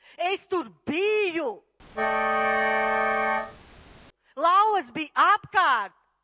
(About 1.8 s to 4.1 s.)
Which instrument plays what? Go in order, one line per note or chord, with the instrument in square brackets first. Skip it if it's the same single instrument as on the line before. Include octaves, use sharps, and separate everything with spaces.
[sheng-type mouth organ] A3 A4 D5 D#5 G5 C#6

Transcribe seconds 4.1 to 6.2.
Lauvas bija apkārt.